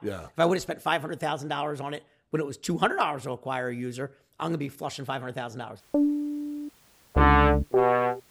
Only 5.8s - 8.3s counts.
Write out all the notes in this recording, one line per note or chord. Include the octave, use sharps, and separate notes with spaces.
D4
C#2 D3
B2 G4